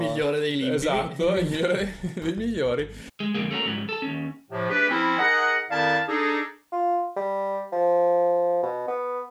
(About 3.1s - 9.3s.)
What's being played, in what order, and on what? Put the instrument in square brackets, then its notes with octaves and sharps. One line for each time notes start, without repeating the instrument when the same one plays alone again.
[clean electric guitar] G#3
F2 B2 D3 G#3 A#3
A3 A#3 C#4 D#4 F#4 A#4
G#2 C#3 E3 F#3 G3
A4 A5
D#2 C#4
[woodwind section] A2 C3 F3
A3 D4 G4 G#4 B4
F3 C4 C#4 E4
D#4 G#4 A#4 D#5 F#5
F2 D#3 E4 D5 F5 A5
D4 D#4 G#4 A4
[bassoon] F4
G3
F3
B2
B3